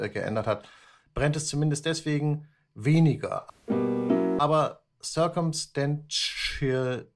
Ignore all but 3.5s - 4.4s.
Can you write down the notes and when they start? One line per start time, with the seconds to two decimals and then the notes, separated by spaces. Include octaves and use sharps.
3.68 B2 G3 A#3
4.09 F#3 A#3 C#4 E4